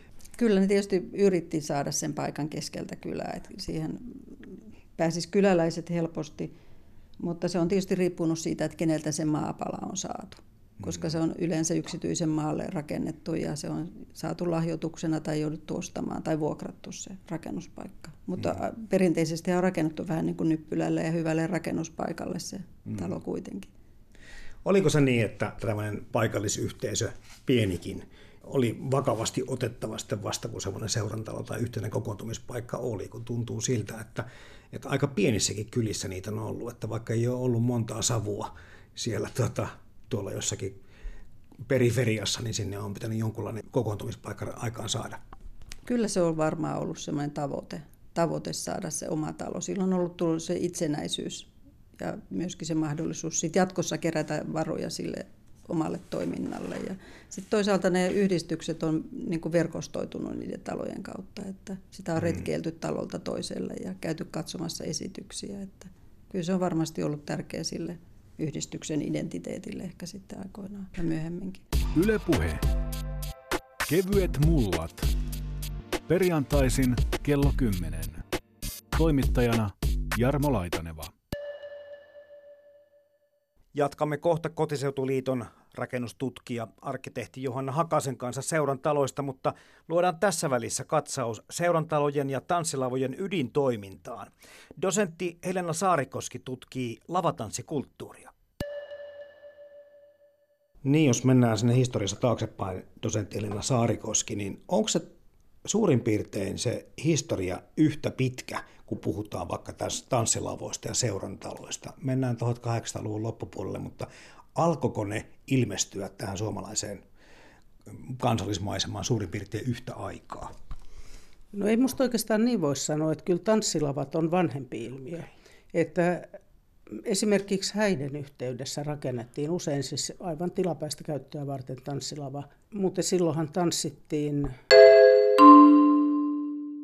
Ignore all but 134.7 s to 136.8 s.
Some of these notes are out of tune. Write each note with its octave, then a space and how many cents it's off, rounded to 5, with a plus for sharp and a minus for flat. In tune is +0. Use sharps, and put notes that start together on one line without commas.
G#4 +0 C5 -30 E5 +0
D4 +0 C6 +0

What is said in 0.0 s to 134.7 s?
Kyllä ne tietysti yritti saada sen paikan keskeltä kylää, että siihen pääsisi kyläläiset helposti, mutta se on tietysti riippunut siitä, että keneltä se maapala on saatu. Koska se on yleensä yksityisen maalle rakennettu ja se on saatu lahjoituksena tai jouduttu ostamaan tai vuokrattu se rakennuspaikka. Mutta mm. perinteisesti on rakennettu vähän niin kuin nyppylälle ja hyvälle rakennuspaikalle se mm. talo kuitenkin. Oliko se niin, että tämmöinen paikallisyhteisö, pienikin, oli vakavasti otettava sitten vasta, kun semmoinen seurantalo tai yhteinen kokoontumispaikka oli, kun tuntuu siltä, että, että aika pienissäkin kylissä niitä on ollut, että vaikka ei ole ollut montaa savua siellä tota, tuolla jossakin periferiassa, niin sinne on pitänyt jonkunlainen kokoontumispaikka aikaan saada. Kyllä se on varmaan ollut semmoinen tavoite, tavoite saada se oma talo. Silloin on ollut tullut se itsenäisyys ja myöskin se mahdollisuus sit jatkossa kerätä varoja sille omalle toiminnalle. Ja sitten toisaalta ne yhdistykset on niin kuin verkostoitunut niiden talojen kautta, että sitä on mm. retkeilty talolta toiselle ja käyty katsomassa esityksiä. Että kyllä se on varmasti ollut tärkeä sille yhdistyksen identiteetille ehkä sitten aikoinaan ja myöhemminkin. Yle Puhe. Kevyet mullat. Perjantaisin kello 10. Toimittajana Jarmo Laitaneva. Jatkamme kohta Kotiseutuliiton rakennustutkija arkkitehti Johanna Hakasen kanssa seuran taloista, mutta luodaan tässä välissä katsaus seurantalojen ja tanssilavojen ydintoimintaan. Dosentti Helena Saarikoski tutkii lavatanssikulttuuria. Niin, jos mennään sinne historiassa taaksepäin, dosentti Helena Saarikoski, niin onko se suurin piirtein se historia yhtä pitkä, kun puhutaan vaikka tässä tanssilavoista ja seurantaloista. Mennään 1800-luvun loppupuolelle, mutta alkoiko ne ilmestyä tähän suomalaiseen kansallismaisemaan suurin piirtein yhtä aikaa? No ei musta oikeastaan niin voi sanoa, että kyllä tanssilavat on vanhempi ilmiö. Että esimerkiksi häiden yhteydessä rakennettiin usein siis aivan tilapäistä käyttöä varten tanssilava, mutta silloinhan tanssittiin